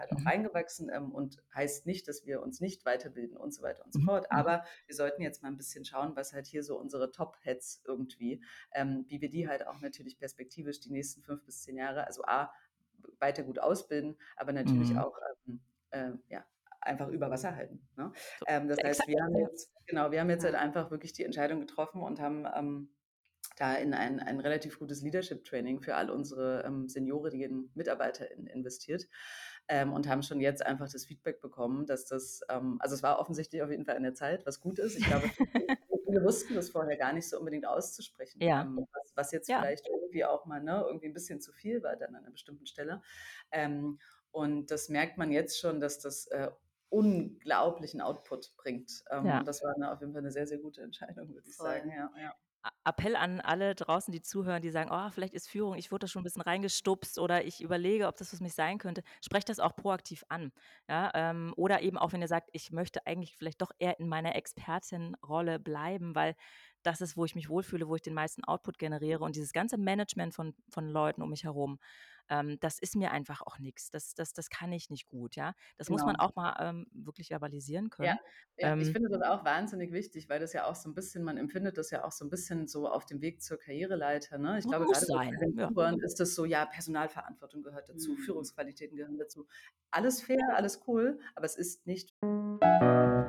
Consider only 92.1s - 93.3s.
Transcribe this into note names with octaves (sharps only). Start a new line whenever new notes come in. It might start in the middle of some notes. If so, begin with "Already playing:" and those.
G#3
F3 D4 E5 F#5 G#5
B2 D4 D5 D#5
C2